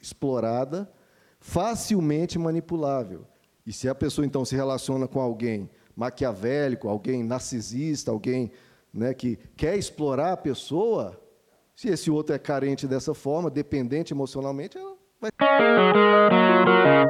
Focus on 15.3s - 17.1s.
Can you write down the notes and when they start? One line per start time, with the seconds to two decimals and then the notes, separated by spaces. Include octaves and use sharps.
15.41 C#4 D#5
15.59 A#3 G#4
15.77 F#3 G#4
15.95 G#3 A#4
16.13 D#5
16.31 F#3 A#3
16.49 F4
16.67 F#3 A#4
16.85 C#3 D#5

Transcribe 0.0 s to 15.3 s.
explorada, facilmente manipulável. E se a pessoa então se relaciona com alguém maquiavélico, alguém narcisista, alguém né, que quer explorar a pessoa, se esse outro é carente dessa forma, dependente emocionalmente, ela vai